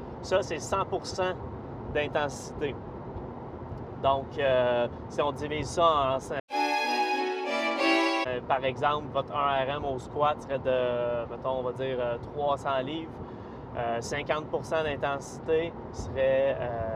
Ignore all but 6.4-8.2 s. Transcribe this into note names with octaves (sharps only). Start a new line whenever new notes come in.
D4 F#4 A4 G#5
B3 D#4 F#4
C#4 F#4 A4
A#3 C#4 E4 D5
C#4 E4 G4 C#5